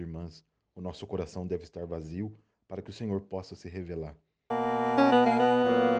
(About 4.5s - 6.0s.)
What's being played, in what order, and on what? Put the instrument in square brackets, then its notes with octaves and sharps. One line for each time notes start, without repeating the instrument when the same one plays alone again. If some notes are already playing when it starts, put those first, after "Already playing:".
Already playing: [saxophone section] B2 A#3
C#4
B3
A#3
B3
A#2 F#3 A#3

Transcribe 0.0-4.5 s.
e irmãs, o nosso coração deve estar vazio para que o Senhor possa se revelar